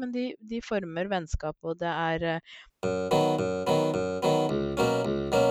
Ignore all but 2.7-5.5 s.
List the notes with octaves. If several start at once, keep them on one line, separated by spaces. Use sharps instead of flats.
F#2
D#3 F#3 B3
F#2
D#3 F#3 B3
F#2
D#3 F#3 B3
C#2
B2 F#3 A#3 C#4
C#2
B2 F#3 A#3 C#4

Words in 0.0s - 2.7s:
men de, de former vennskap, og det er uh,